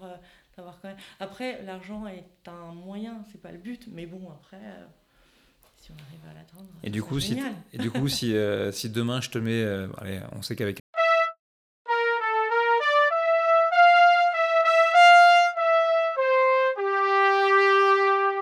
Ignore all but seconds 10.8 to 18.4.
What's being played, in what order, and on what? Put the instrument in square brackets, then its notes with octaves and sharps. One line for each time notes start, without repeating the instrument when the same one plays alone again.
[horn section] E5
A#4
A4
A#4
D5
E5
F5
E5
E5
F5
E5
C5
G4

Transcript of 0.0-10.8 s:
Euh, quand même... Après, l'argent est un moyen, c'est pas le but, mais bon, après. Euh, si on arrive à. Et du coup, si, et du coup, si, euh, si demain je te mets, euh, allez, on sait qu'avec